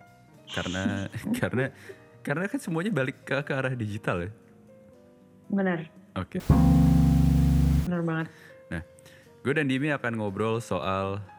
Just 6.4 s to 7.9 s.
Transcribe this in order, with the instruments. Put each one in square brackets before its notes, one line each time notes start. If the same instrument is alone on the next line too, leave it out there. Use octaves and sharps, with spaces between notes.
[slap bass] C#2 E3 A#3 C4